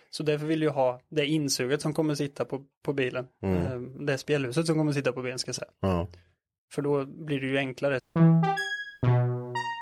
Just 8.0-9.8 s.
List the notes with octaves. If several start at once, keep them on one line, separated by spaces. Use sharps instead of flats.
E3
G4
G#6
B2
A#5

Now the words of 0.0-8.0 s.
Så därför vill jag ha det insuget som kommer sitta på, på bilen. Eh, Det spjällhuset som kommer sitta på bilen ska jag säga. Ja. För då blir det ju enklare.